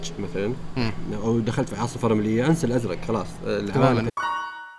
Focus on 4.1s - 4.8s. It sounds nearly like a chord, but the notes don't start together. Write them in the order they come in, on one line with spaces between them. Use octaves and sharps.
C#6 F#6 A#5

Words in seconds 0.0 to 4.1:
مثلا أو دخلت في عاصفه رمليه أنسى الأزرق خلاص. تماما.